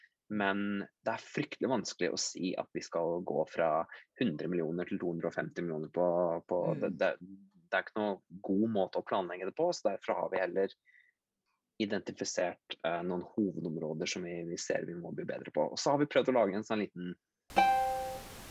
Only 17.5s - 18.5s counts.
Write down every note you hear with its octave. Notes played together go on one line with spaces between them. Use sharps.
C5 G5